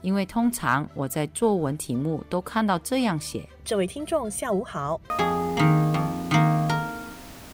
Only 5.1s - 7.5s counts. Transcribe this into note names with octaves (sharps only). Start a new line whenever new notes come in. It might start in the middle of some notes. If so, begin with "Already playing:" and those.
Already playing: A#3 D#5
F2 G#4
D#3 A#3
F2
D#3 A#3
A#4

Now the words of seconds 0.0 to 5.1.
因为通常我在作文题目都看到这样写。这位听众下午好。